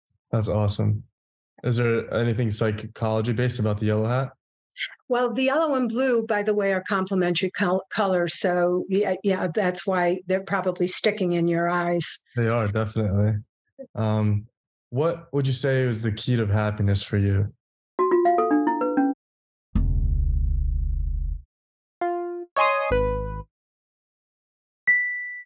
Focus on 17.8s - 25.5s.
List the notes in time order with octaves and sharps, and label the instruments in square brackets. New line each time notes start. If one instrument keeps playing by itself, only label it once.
[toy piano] F#4
F4
F5
A4
D4
E4
B4
C#4
[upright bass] E1 C#2
[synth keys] F4
C#5 D#5 G#5 C6 D#6
G#1 B4
[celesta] B6